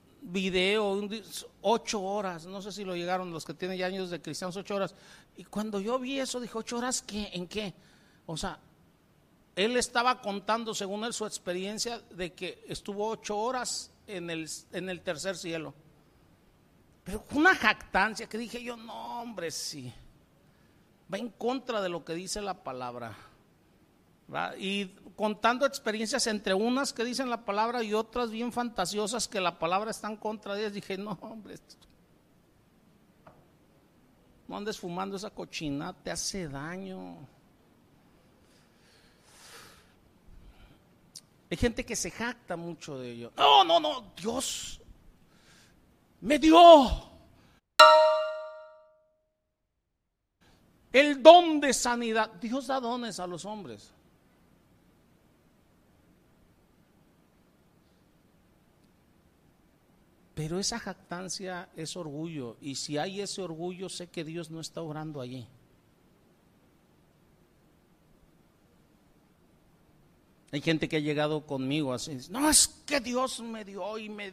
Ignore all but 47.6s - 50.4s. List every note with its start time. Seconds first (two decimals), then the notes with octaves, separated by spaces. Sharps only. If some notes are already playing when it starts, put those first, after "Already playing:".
47.79 D#5 A#5 D6 E6 F6